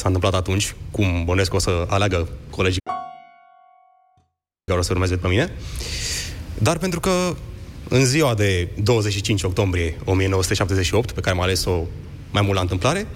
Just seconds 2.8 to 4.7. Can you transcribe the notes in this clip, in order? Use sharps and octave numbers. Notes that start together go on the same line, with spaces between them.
F5 F#5 C#6